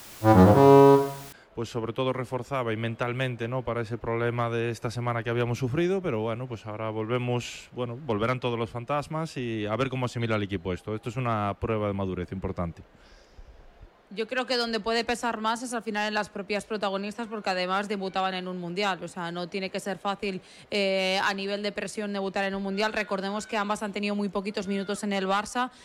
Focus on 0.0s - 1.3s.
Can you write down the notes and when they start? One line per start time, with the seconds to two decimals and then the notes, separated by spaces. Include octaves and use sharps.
0.23 A2
0.33 F#2
0.43 G#2
0.54 C#3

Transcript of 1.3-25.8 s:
pues sobre todo reforzaba y mentalmente, ¿no? Para ese problema de esta semana que habíamos sufrido. Pero bueno, pues ahora volvemos, bueno, volverán todos los fantasmas y a ver cómo asimila el equipo esto. Esto es una prueba de madurez importante. Yo creo que donde puede pesar más es al final en las propias protagonistas, porque además debutaban en un mundial. O sea, no tiene que ser fácil eh, a nivel de presión debutar en un mundial. Recordemos que ambas han tenido muy poquitos minutos en el Barça.